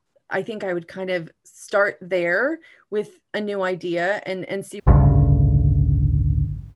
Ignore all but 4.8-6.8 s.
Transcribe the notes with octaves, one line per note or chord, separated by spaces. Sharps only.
A1 D2 G2 C#3